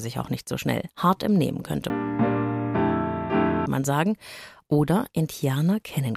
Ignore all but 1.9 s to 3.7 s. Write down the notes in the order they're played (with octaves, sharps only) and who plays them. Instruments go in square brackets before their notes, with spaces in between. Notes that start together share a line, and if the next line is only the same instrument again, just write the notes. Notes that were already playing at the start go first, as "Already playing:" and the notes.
Already playing: [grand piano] A#2 G3 A#3 D4
A#2 G3 A#3 D4
F2 D3 A3 E4 G4
F2 D3 A3 E4 G4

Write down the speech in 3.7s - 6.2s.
man sagen. Oder Indianer kennen